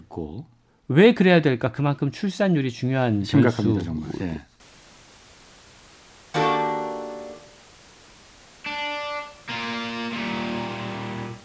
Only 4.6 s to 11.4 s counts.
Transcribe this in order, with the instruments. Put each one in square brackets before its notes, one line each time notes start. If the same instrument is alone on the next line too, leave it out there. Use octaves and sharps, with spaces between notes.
[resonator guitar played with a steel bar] D#3 A#3 D4 F#4 G4 A4
[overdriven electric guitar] D4
A#3 F4
A#2 G3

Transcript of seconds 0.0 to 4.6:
있고 왜 그래야 될까? 그만큼 출산율이 중요한 심각합니다 정말. 예.